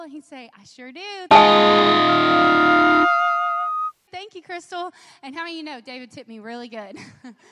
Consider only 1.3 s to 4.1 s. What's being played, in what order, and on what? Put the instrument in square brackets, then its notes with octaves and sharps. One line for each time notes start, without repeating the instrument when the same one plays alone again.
[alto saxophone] G#3 [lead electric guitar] D#4 F4 [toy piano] G#5 A5 [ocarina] D#6
[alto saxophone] F5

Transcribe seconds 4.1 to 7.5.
Thank you, Crystal. And how many you know David tipped me really good?